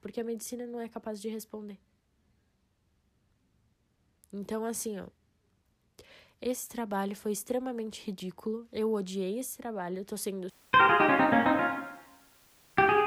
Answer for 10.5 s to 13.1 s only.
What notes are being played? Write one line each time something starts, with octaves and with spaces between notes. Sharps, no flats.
C5
G4 A#4
F4 G#4
D#4 G4
C#4 F4
C4 D#4
A#3 C#4
C4 D#4
C#4 F4
G4
G#4